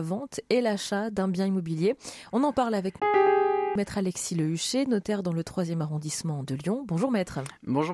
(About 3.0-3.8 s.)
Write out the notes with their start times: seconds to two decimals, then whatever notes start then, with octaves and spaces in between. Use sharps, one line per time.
3.02 G#4
3.14 G4
3.26 G#4